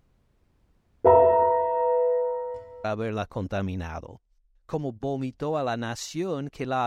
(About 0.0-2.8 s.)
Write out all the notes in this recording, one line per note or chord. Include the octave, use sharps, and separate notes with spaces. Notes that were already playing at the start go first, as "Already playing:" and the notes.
B4 E5 A#5